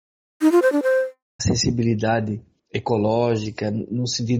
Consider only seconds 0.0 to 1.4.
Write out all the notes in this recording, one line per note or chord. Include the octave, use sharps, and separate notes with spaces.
D#4
F4
C5
D4
C5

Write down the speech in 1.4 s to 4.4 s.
sensibilidade ecológica, no sentido